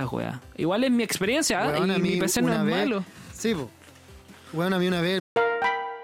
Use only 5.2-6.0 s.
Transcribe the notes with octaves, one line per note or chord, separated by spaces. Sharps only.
A#4 F5
G5 B5